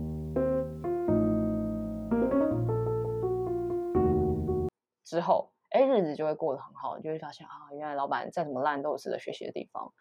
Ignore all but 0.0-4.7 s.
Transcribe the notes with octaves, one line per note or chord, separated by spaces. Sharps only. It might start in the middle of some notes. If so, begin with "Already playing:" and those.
Already playing: D#2 D#3
C4
F4
A1 A2 F3 D#4
A#3
C4
C#4
D#4
A#1 A#2 F3 F4
A4
A4
A4
F#4
F4
F4
F1 D#2 D#3 F#4
F#4
F#4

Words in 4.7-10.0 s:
之后，哎，日子就会过得很好。你就会发现啊，原来老板再怎么烂都有值得学习的地方。